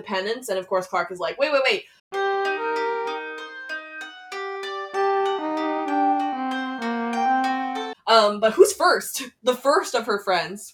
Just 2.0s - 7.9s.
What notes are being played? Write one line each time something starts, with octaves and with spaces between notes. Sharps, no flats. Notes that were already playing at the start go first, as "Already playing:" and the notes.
G4 C5
D#4
A#4
G4
D#4
C5
D#4
F#5
G4
D5
G4 A5
F#5
D#4
G4
D4 G5
F#4
C4
C5
A#3 F#4
G5
C4
F#4
A4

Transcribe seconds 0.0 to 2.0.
penance, and of course Clarke is like, wait, wait, wait.